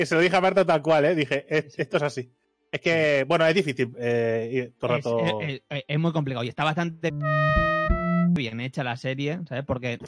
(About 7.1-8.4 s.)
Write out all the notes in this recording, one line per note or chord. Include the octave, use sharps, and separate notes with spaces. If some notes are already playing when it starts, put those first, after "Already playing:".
Already playing: D3
D#5
E3
F3 E5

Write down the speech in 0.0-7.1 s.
se lo dije a Marta tal cual, ¿eh? Dije, "Es- esto es así. Es que, bueno, es difícil. Eh, todo el Es, rato. es- es- es muy complicado y está bastante